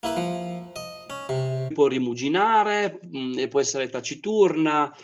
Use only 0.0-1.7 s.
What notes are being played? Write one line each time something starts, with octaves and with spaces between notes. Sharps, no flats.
A#3 E4 B4
F3
D#5
C#4
C3